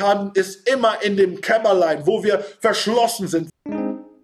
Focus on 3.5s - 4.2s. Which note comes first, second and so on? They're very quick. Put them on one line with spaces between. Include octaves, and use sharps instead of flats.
D4 G#3 D#4 G#4 C4